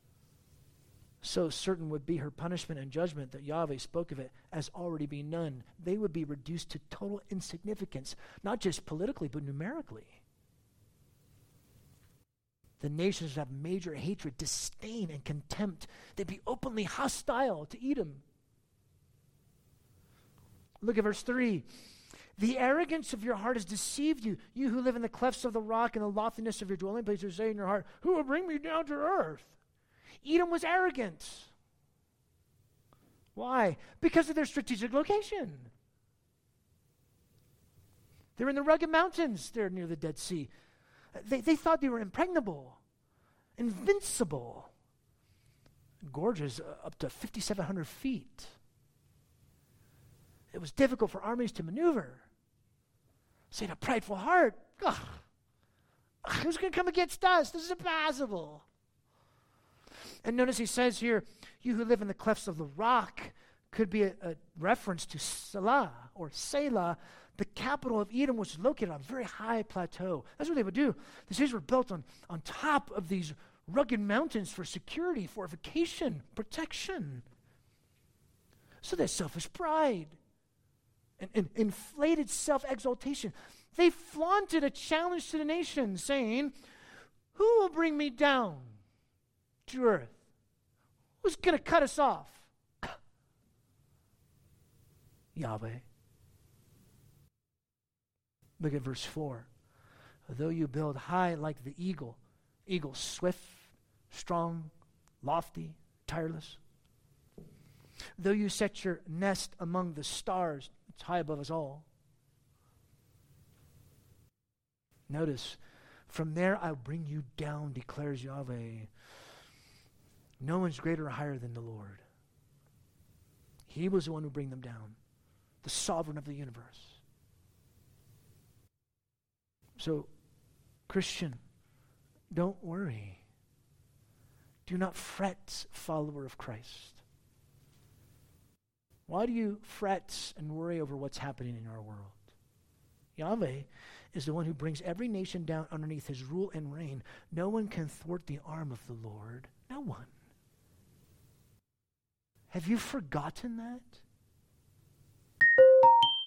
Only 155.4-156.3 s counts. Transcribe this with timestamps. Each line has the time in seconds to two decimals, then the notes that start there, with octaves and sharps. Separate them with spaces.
155.41 A#6
155.58 C5
155.83 A#5
156.03 G7